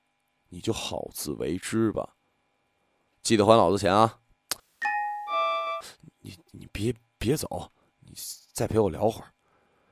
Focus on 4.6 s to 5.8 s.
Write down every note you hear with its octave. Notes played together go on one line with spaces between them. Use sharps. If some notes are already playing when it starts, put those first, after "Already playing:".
G#5 A6 A#6
E5 D6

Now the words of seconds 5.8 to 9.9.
你你别别走，你再陪我聊会儿。